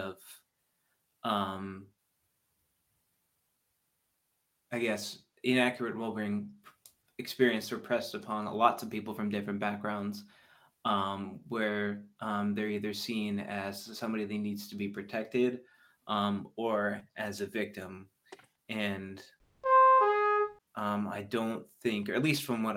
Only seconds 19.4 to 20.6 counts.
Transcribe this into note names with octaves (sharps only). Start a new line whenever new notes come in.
C5
G#4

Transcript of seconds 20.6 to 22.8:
um, I don't think, or at least from what